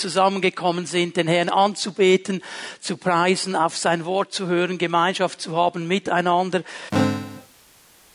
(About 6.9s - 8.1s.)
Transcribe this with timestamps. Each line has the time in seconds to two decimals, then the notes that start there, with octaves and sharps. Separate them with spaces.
6.92 G#2 D3 C4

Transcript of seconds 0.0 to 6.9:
zusammengekommen sind, den Herrn anzubeten, zu preisen, auf sein Wort zu hören, Gemeinschaft zu haben miteinander.